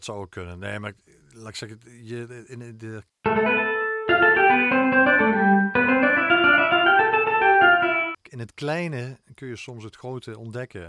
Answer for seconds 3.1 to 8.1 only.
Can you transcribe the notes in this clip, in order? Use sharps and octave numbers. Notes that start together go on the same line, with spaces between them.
A3 A4
A3 A4
B3 B4
A4 A5
F4 F5
A4 A5
G4 G5
B3 B4
C4 C5
C4 C5
D4 D5
A3 A4
G3 G4
B3 B4
C4 C5
D4 D5
E4 E5
F4 F5
D4 D5
F5
E4 E5
F4 F5
G4 G5
A4 A5
A4 A5
A4 A5
G4 G5
F4 F5
E4 E5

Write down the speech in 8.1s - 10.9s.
in het kleine kun je soms het grote ontdekken.